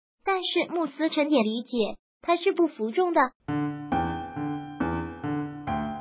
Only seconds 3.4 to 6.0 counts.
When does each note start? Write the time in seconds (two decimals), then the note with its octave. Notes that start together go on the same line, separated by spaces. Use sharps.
3.48 D3
3.92 E2 G5
4.36 D3
4.80 E2
5.23 D3
5.67 D2 G5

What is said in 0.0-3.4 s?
但是穆思成也理解他是不服众的，